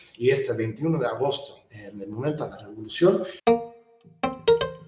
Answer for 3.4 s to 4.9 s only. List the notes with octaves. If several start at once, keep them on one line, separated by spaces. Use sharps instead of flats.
A#3
C4
A#4
C5